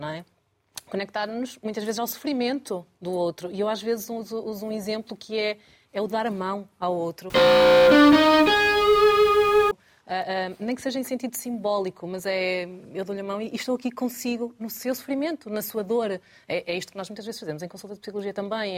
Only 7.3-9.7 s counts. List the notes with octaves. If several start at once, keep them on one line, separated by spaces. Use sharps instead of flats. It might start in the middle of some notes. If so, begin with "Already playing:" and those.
F#4 C5
D4
D#4
G#4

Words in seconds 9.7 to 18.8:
Uh, uh, nem que seja em sentido simbólico, mas é eu dou-lhe a mão e estou aqui consigo no seu sofrimento, na sua dor. É, é isto que nós muitas vezes fazemos em consulta de psicologia também.